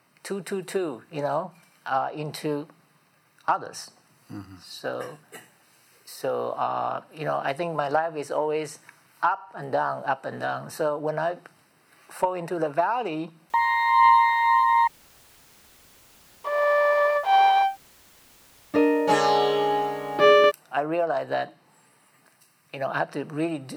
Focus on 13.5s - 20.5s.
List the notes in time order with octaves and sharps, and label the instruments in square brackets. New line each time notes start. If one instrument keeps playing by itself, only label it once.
[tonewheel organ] A#5 C6
[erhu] D5
G5
[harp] D4 A#4 D#5
[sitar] D3 G#3 C#4
[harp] G#4 [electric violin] D5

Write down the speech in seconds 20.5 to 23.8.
I realize that you know I have to really